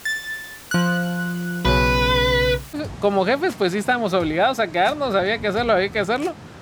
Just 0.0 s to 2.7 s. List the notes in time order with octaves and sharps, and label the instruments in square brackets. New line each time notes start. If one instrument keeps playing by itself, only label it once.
[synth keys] A6
F3 F#6
[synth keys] B1 C#3 [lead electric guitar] B4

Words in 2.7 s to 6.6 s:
como jefes, pues sí estábamos obligados a quedarnos, había que hacerlo, había que hacerlo.